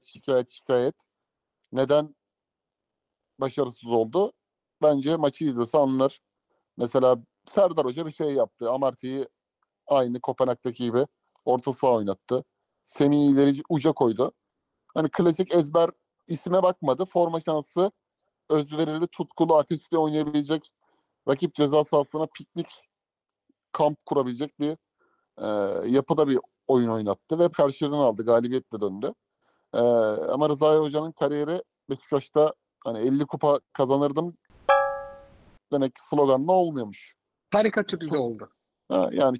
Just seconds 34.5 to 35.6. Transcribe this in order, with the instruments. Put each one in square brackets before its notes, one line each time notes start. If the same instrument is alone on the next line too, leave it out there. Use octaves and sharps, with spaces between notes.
[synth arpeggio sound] C#5 G5 G#5 D6 E6 G#6